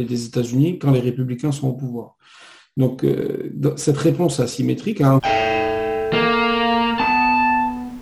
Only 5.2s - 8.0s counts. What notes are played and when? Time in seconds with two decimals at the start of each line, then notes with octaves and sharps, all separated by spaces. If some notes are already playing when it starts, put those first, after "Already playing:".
5.24 A4 E5 G5
6.13 A#3
7.00 B3 A5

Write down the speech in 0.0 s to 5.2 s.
et des États-Unis quand les républicains sont au pouvoir. Donc, euh, cette réponse asymétrique a un